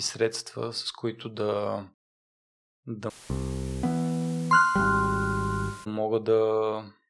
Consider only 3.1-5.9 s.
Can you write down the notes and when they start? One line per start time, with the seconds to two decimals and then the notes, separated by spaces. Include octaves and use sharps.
3.30 C2
3.83 E3 B3
4.51 C6 F6 F#6
4.76 G#1 C#2 G3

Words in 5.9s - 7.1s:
мога да.